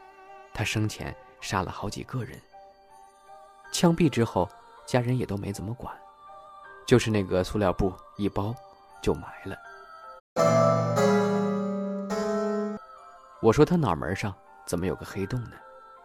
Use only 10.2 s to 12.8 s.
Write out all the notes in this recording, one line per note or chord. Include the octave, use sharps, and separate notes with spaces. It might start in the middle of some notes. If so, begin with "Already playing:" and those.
A1 A#2 E3 E4 D5 C6
G3 G#4 C#5 F5 B5
G#3 A3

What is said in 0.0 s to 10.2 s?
他生前杀了好几个人。枪毙之后，家人也都没怎么管，就是那个塑料布一包，就埋了。